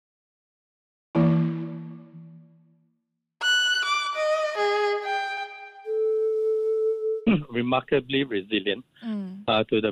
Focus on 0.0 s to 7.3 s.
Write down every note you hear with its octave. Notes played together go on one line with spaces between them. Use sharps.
E3 A#3 E4
F#6
D6
D#5
G#4
G5
A4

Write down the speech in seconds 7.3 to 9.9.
remarkably resilient mm. uh, to the